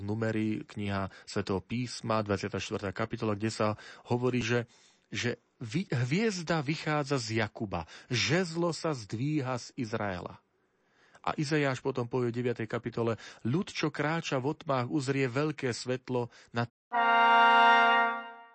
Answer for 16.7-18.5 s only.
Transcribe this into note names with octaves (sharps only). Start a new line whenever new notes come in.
A#3 C4 F5 A#5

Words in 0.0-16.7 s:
v numeri kniha Svetého písma, 24. kapitola, kde sa hovorí, že, že hviezda vychádza z Jakuba, žezlo sa zdvíha z Izraela. A Izajáš potom povie v 9. kapitole, ľud, čo kráča v otmách, uzrie veľké svetlo, nad